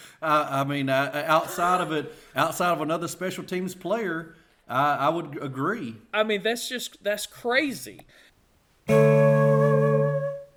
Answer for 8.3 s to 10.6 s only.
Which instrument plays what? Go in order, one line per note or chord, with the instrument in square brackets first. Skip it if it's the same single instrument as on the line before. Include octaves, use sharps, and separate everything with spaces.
[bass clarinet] D3 [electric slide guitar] A3 [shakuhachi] C#5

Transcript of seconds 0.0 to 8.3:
I, I mean, uh, outside of it, outside of another special teams player, I, I would agree. I mean, that's just that's crazy.